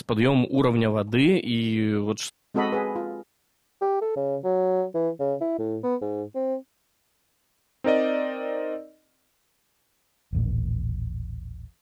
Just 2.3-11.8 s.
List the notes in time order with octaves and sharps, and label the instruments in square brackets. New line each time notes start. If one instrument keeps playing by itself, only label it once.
[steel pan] G#3 C4 F#4 A4 D#5 B5
G#4 B4
F4
[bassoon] G4
A4
C#3
F#3
E3
C#3
E4
A2
B3
G#2
C4
[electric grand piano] C4 D#4 A#4 D5 D#5
[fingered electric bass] D#1 A1 A#2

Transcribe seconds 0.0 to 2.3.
подъемом уровня воды. И вот